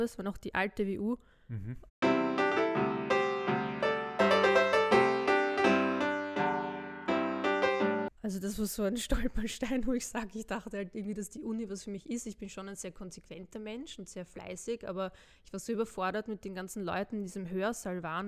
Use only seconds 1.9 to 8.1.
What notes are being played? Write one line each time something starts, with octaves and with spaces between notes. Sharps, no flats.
E2 C3 G3 C4 E4
D4 G4
G4
E4 A4
D2 C3 G3
G4 C5
D2 C3 G3
A4 D5
G2 G3 C5 E5
A4 D5
G4 C5
C5 E5
A4 D5
C2 C3 A3 G4 C5
D4 G4
G4
G2 G3 C4 E4
D4
E2 D3 G3 D4
G2 G3 C4 E4
D4 G4
G4 C5
A2 G3 D4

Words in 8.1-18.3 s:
Also das war so ein Stolperstein, wo ich sage, ich dachte halt irgendwie, dass die Uni was für mich ist. Ich bin schon ein sehr konsequenter Mensch und sehr fleißig, aber ich war so überfordert mit den ganzen Leuten, die in diesem Hörsaal waren.